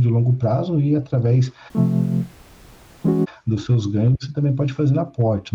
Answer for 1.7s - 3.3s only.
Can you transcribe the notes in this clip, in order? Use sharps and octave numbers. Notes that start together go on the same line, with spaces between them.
C3 F3 A3
E3 G#3 C#4 F#4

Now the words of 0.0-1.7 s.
de longo prazo, e através